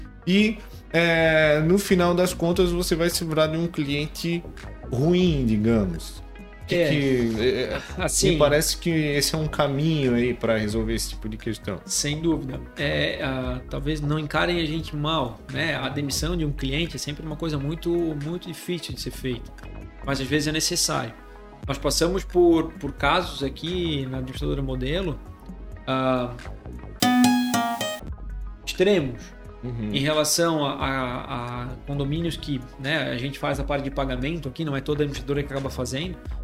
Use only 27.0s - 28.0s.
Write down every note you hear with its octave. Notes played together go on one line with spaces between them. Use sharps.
B3
G#5
A#3
D#5